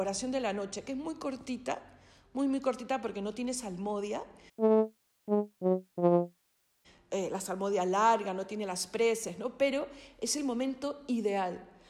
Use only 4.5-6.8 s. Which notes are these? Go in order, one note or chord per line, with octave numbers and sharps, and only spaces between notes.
A3
G#3
F#3
F3